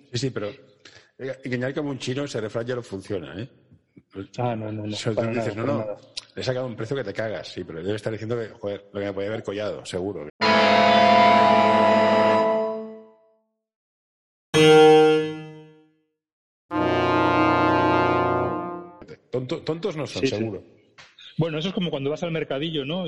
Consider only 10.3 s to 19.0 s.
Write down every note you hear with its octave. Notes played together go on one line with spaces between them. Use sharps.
G#2 E3 A3 F5 G#5 B5
D#3
F#2 B2 F3 D#4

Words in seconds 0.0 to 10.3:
Sí, sí, pero engañar como un chino ese refrán ya no funciona, ¿eh? Ah, no, no, no. dices, no, no, le he sacado un precio que te cagas, sí, pero debe estar diciendo que, joder, lo que me podía haber collado, seguro.